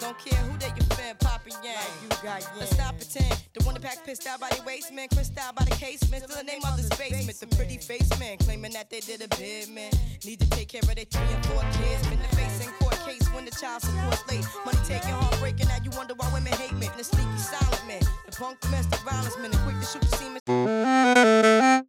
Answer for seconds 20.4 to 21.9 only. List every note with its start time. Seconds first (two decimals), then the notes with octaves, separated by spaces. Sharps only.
20.48 B2
20.66 A3
20.85 C4
21.05 B3
21.15 B3
21.24 A3
21.43 A3
21.61 C4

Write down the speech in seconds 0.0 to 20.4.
Don't care who they your fan, Papa Yang. you got Let's stop pretend. The one that pack pissed out by the waist man, crissed out by the casement. Still the name of this basement. The pretty face man claiming that they did a bid man. Need to take care of their three and four kids. Been the face in court case when the child support's late. Money taking, heartbreaking. Now you wonder why women hate me. The sneaky silent man, the punk domestic violence man, the quick to shoot the semen.